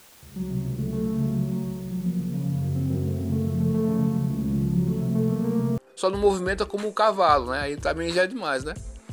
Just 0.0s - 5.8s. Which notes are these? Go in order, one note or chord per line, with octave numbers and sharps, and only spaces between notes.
C#2
F#3
C3
C#2
A3
A3
C#3
F#3
F#3
F#3
C2
C2
F3
A#3
C#3
C#3
F#2
F#2
C4
F#2
A3
C#3
A3
F3
A3
A3
C#3
F#3
C#2
C#2
C#2
F3
F#3
A3
C3
A3
A#3
A#3
C3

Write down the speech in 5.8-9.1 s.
Só não movimenta como o cavalo, né? Aí também já é demais, né?